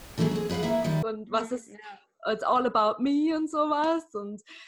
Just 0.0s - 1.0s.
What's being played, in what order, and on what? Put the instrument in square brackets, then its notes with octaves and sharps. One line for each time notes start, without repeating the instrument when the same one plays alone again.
[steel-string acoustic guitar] D3 E3 F#3 G#3 A#3 G#4
C4 G#4
G#4 B4 C#5 F5 F#5
A#3 E4 E5 F#5
D#3 G3 B4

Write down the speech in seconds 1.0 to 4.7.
und was ist ja. It's all about me und sowas und